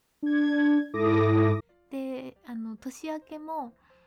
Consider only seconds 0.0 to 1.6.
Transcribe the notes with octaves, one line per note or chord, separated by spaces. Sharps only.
D4 G#6
G#2 E4 A4 D6 D#6 A#6